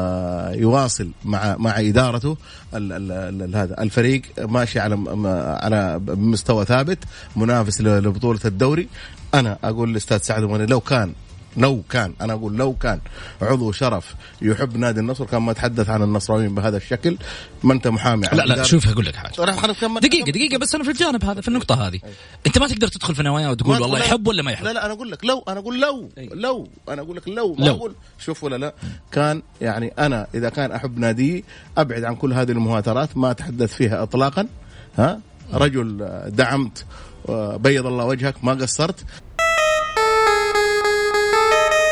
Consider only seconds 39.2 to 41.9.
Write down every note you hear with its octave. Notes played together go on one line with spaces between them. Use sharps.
E5
D#5
A4
G#4
G#4
G#4
G#4
A4
D#5
D#5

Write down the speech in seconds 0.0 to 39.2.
يواصل مع مع إدارته هذا الفريق ماشي على على مستوى ثابت منافس لبطولة الدوري. أنا أقول للاستاذ سعد لو كان لو كان أنا أقول لو كان عضو شرف يحب نادي النصر كان ما تحدث عن النصراويين بهذا الشكل ما أنت محامي لا لا شوف أقول لك حاجة. دقيقة دقيقة بس أنا في الجانب هذا في النقطة هذه. أنت ما تقدر تدخل في نوايا وتقول والله يحب ولا ما يحب. لا لا أنا أقول لك لو أنا أقول لو لو أنا أقول لك لو ما أقول شوف ولا لا. كان يعني أنا إذا كان أحب نادي أبعد عن كل هذه المهاترات ما أتحدث فيها اطلاقا. ها؟ رجل دعمت بيض الله وجهك ما قصرت.